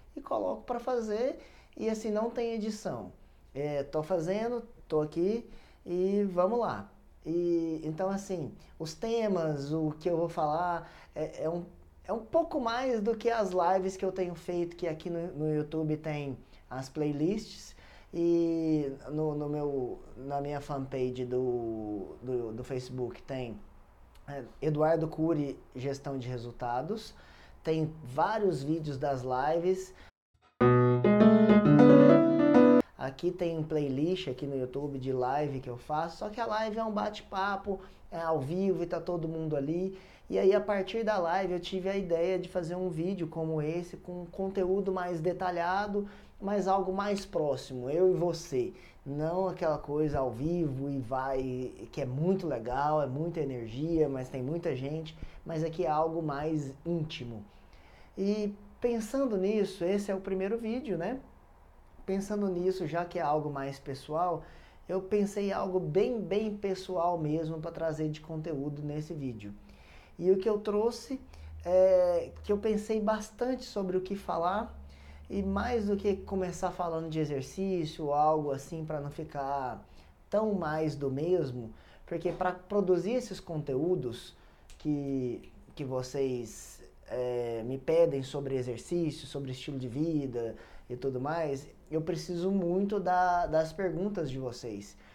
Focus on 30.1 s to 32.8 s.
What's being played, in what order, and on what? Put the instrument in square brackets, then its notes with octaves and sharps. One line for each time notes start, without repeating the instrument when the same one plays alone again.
[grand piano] B2
G#3
A3
G#3
D3
B3
C#4
D4
E4
D4
B3